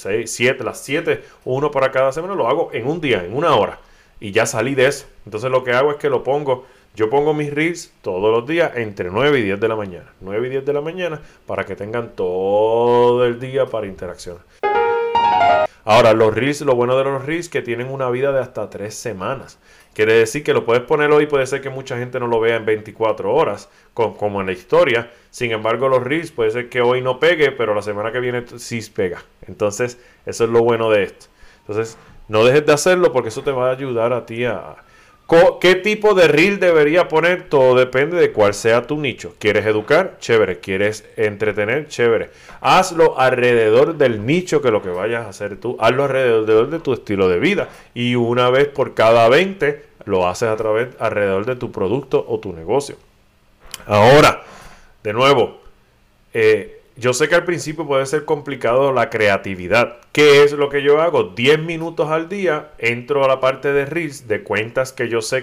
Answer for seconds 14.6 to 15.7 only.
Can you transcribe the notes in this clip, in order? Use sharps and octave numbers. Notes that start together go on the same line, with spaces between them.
G#4
A#4
A#5
G#5
F#5
F5
D#5